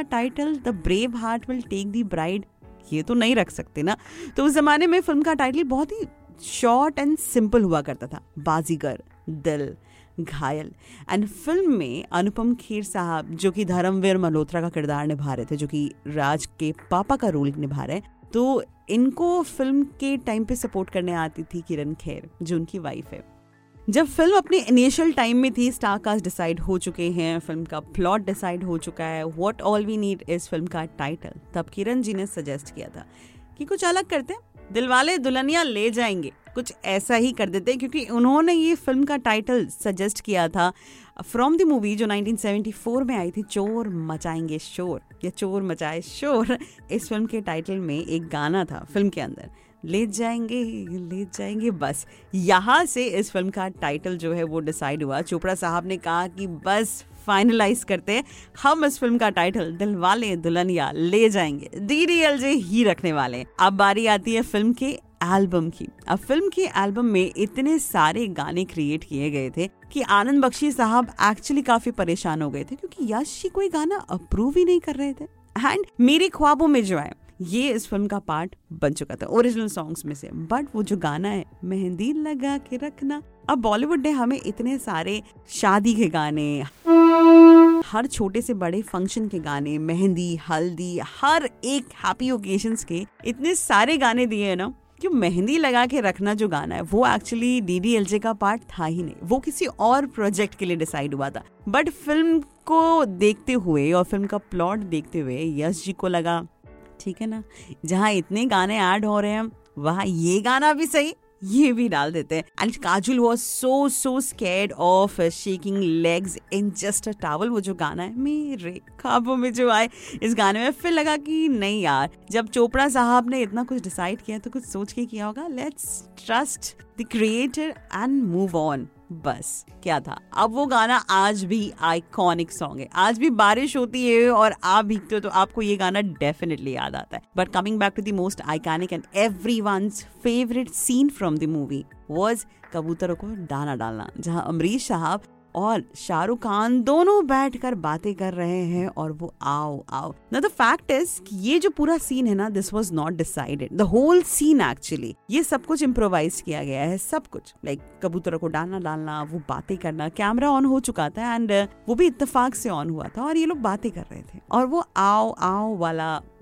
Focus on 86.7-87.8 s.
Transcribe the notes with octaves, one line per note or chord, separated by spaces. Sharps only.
E4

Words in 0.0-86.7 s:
title the brave heart will take the bride ये तो नहीं रख सकते ना। तो उस जमाने में फ़िल्म का टाइटल बहुत ही शॉर्ट एंड सिंपल हुआ करता था। बाजीगर, दिल, घायल। एंड फ़िल्म में अनुपम खेर साहब, जो कि धर्मवीर मल्होत्रा का किरदार निभा रहे थे, जो कि राज के पापा का रोल निभा रहे हैं तो इनको फ़िल्म के टाइम पे सपोर्ट करने आती थी किरण खेर, जो उनकी वाइफ है। जब फ़िल्म अपने इनिशियल टाइम में थी स्टार कास्ट डिसाइड हो चुके हैं, फ़िल्म का प्लॉट डिसाइड हो चुका है व्हाट ऑल वी नीड इस फ़िल्म का टाइटल तब किरण जी ने सजेस्ट किया था कि कुछ अलग करते हैं। दिलवाले दुल्हनिया ले जाएँगे। कुछ ऐसा ही कर देते क्योंकि उन्होंने ये फ़िल्म का टाइटल सजेस्ट किया था फ्रॉम द मूवी जो 1974 में आई थी, चोर मचाएँगे शोर, या चोर मचाए शोर, इस फ़िल्म के टाइटल में एक गाना था फ़िल्म के अंदर। ले जाएँगे ले जाएँगे। बस, यहाँ से इस फ़िल्म का टाइटल जो है वो डिसाइड हुआ। चोपड़ा साहब ने कहा कि बस फाइनलाइज करते हैं। हम इस फ़िल्म का टाइटल दिल वाले दुल्हनिया, ले जाएँगे। डी डी एल जे ही रखने वाले अब बारी आती है फ़िल्म के एल्बम की। अब फ़िल्म के एल्बम में इतने सारे गाने क्रिएट किए गए थे कि आनंद बख्शी साहब एक्चुअली काफ़ी परेशान हो गए थे, क्योंकि यश जी कोई गाना अप्रूव ही नहीं कर रहे थे। एंड मेरे ख्वाबों में जो है ये इस फ़िल्म का पार्ट बन चुका था, ओरिजिनल सॉन्ग्स में से। बट वो जो गाना है, मेहंदी लगा के रखना। अब बॉलीवुड ने हमें इतने सारे शादी के गाने,